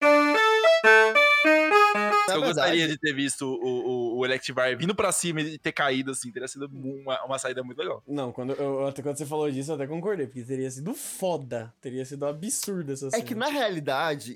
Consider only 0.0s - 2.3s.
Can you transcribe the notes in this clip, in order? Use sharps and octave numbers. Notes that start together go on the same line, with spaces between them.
D4
A4
E5
A3
D5
D#4
G#4
G#3
G#4